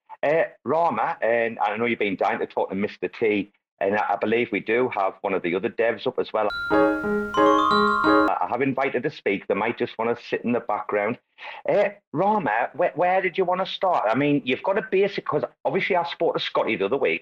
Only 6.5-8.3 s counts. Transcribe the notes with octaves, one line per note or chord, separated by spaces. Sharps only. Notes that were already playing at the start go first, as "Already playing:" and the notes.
Already playing: F6
D#4 G#4 C#5
G#3
D#4 G#4 C#5 C6
C#6
D#6
G#3 F6
F6
D#4 G#4 C#5 F6